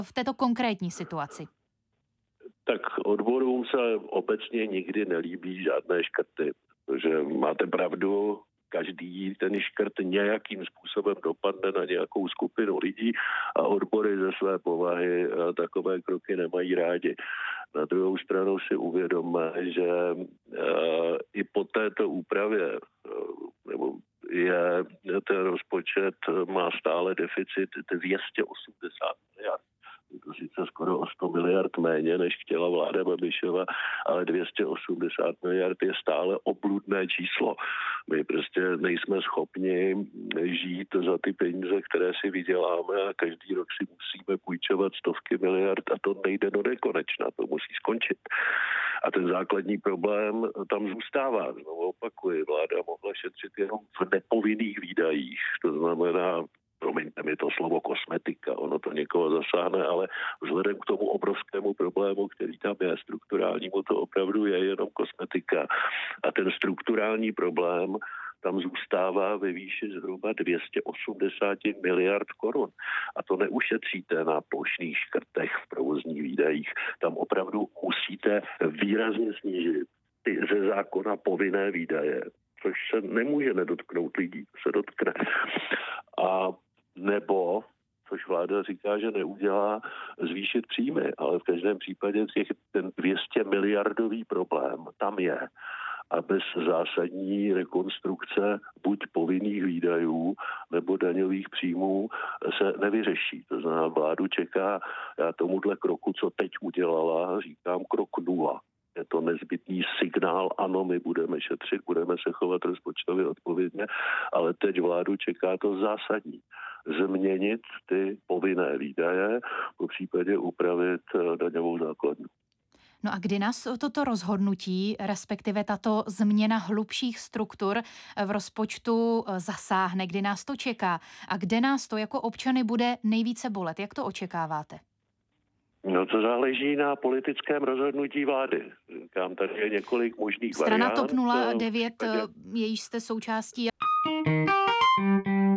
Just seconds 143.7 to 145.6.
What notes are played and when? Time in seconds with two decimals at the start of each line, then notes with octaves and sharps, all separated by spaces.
143.82 D#6
144.06 D#4
144.26 D#3
144.47 G4
144.68 A#4
144.81 C6
144.98 G3
145.26 G3